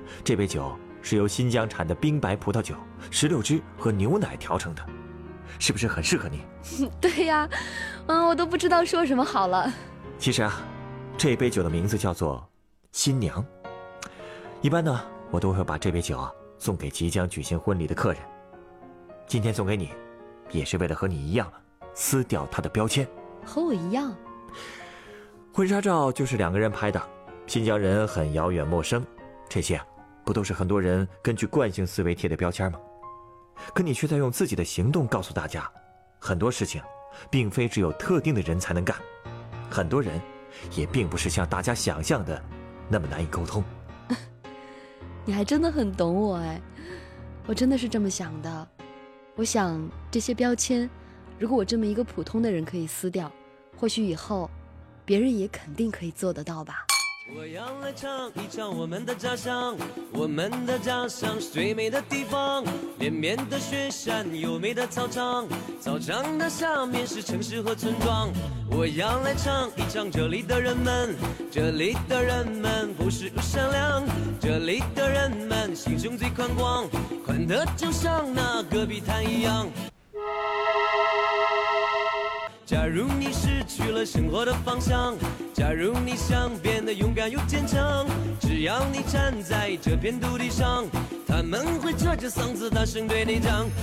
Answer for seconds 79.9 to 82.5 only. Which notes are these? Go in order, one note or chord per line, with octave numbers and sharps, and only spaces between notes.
G#4 E5 A#5 C6